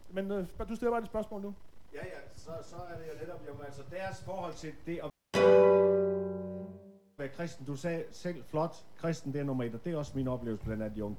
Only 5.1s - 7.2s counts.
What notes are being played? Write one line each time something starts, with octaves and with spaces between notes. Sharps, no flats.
F#2 G3 B4